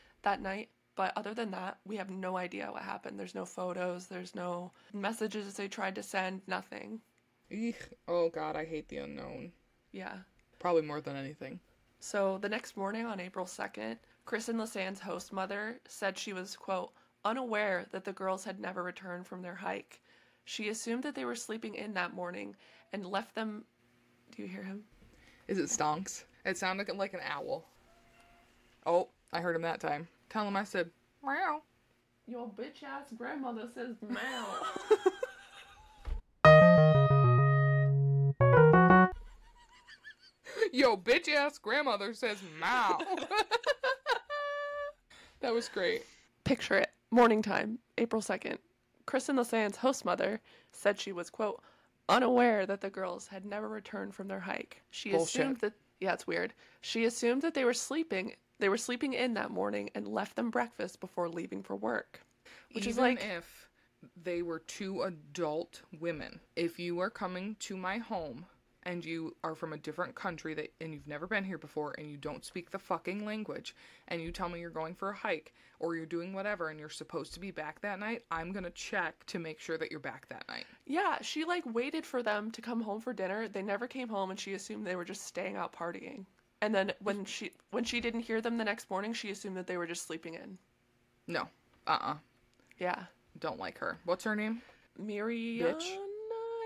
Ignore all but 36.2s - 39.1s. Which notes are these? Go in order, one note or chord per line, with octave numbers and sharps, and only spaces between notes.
D#3 D#5
F3
D#3
C#3
C#3
B2
C#3
B2 C#5
B4
D#3 A#4
F3 F#4
F#3 F#4